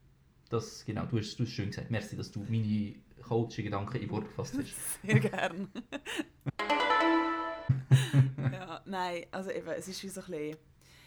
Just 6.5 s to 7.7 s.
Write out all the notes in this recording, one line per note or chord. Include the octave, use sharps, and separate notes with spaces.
G#3
D4
B4
A4
E4